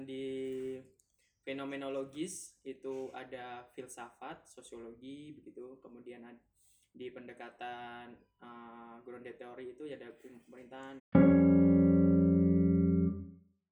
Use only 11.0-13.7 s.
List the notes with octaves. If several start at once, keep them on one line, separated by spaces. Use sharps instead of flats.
F2 G3 C#4 C#5